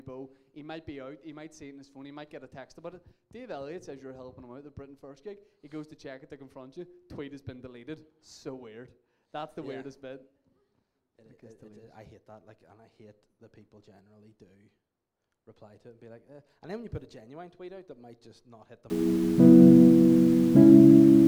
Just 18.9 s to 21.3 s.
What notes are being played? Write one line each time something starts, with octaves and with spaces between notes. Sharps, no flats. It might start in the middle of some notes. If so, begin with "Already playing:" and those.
Already playing: F#3 B3 E4 G#4
C#3 F#3 B3 E4 B4
C#3 G#3 C#4 E4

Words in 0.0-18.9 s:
Bowe, he might be out, he might see it in his phone, he might get a text about it. Dave Elliott says you're helping him out the Britain First gig. He goes to check it to confront you. Tweet has been deleted. So weird. That's the Yeah. weirdest bit. it, It it- it- I hate that. Like, and I hate that people generally do reply to it and be like, eh. and then when you put a genuine tweet out that might just not hit the